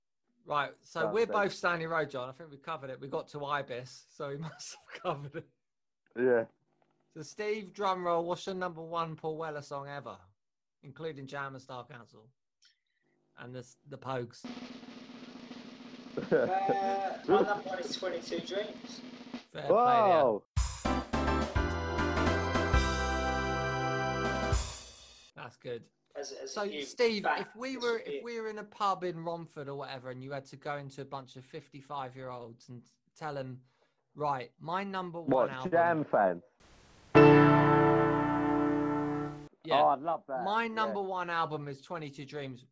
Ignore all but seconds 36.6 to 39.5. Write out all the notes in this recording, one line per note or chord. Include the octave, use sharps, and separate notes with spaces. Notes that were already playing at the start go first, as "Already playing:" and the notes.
A#1 D3 E4 A4 E7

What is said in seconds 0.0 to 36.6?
Right, so Sounds we're good. both Stanley Road, John. I think we covered it. We got to ibis, so we must have covered it. Yeah. So, Steve, drum roll. What's your number one Paul Weller song ever, including Jam and Star Council, and the the Pogues? Uh, my number one is 22 Dreams. Fair play, yeah. Wow. That's good. As, as So, Steve, if we were if we were in a pub in Romford or whatever, and you had to go into a bunch of fifty-five-year-olds and tell them, right, my number one What, album, Jam fans?